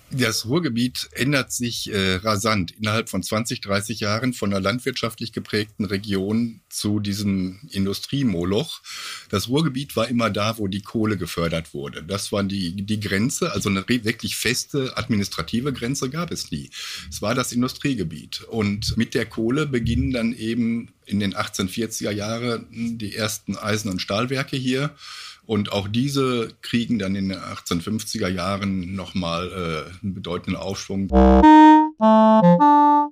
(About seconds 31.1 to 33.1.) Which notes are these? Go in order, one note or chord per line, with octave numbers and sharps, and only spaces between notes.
C2
D#4
A3
F3
D4